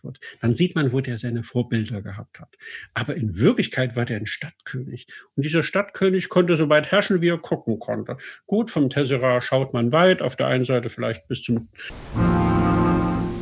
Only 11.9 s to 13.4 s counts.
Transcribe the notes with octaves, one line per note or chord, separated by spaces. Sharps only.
A1 D#2 F3 C4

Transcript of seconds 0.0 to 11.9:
wird. Dann sieht man, wo der seine Vorbilder gehabt hat. Aber in Wirklichkeit war der ein Stadtkönig. Und dieser Stadtkönig konnte so weit herrschen, wie er gucken konnte. Gut, vom Tessera schaut man weit, auf der einen Seite vielleicht bis zum